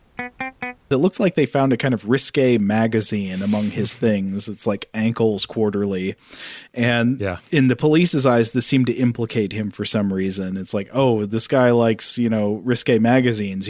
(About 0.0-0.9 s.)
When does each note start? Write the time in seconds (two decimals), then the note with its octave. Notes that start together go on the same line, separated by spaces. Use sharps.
0.19 B3
0.40 C4
0.62 B3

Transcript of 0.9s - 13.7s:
It looked like they found a kind of risque magazine among his things. It's like Ankles Quarterly, and yeah. in the police's eyes, this seemed to implicate him for some reason. It's like, oh, this guy likes you know risque magazines.